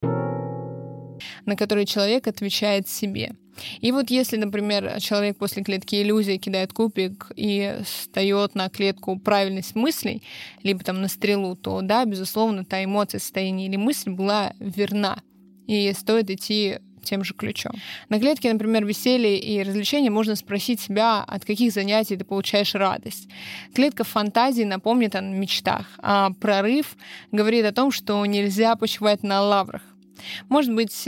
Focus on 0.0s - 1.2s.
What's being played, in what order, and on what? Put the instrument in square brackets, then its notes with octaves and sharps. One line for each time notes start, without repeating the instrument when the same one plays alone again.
[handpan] B2 E3 C4 C#4 A4 A#4